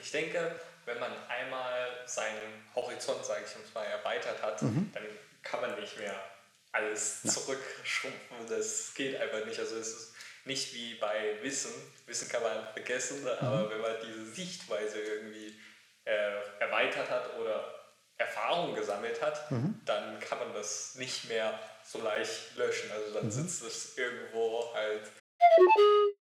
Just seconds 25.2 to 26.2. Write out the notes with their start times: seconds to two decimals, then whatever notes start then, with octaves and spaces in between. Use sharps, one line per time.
25.40 F5
25.49 E5
25.58 F#4
25.67 A5
25.76 G#4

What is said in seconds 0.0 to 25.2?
Ich denke, wenn man einmal seinen Horizont, sage ich mal, erweitert hat, mhm. dann kann man nicht mehr alles ja. zurückschrumpfen. Das geht einfach nicht. Also es ist nicht wie bei Wissen. Wissen kann man vergessen, mhm. aber wenn man diese Sichtweise irgendwie äh, erweitert hat oder Erfahrung gesammelt hat, mhm. dann kann man das nicht mehr so leicht löschen. Also dann mhm. sitzt es irgendwo halt